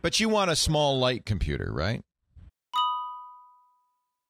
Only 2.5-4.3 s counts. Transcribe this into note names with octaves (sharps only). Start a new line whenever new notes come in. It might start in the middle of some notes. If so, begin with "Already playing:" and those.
B5 D#6 F#7